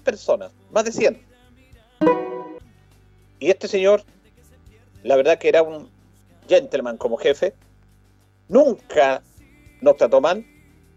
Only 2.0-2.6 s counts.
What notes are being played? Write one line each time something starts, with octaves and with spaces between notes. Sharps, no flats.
D#4
B4
F#4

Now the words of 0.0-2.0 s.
personas, más de 100.